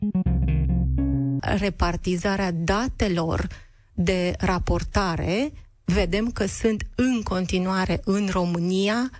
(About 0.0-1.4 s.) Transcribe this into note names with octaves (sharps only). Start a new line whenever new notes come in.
G#3
F#3
C2 C3 F3
F3
D#3
F3
C#4
C3